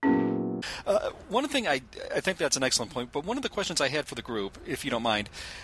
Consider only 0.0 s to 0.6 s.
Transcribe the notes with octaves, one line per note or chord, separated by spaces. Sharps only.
A#2 F#3 B3 C#4 E4 G#4